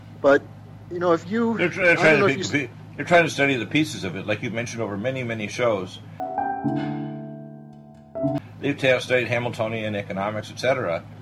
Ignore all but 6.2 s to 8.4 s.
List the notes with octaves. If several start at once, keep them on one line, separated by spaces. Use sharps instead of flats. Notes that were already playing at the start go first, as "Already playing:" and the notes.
Already playing: E5 F#5
G5
D3 A3 E4
E5
D3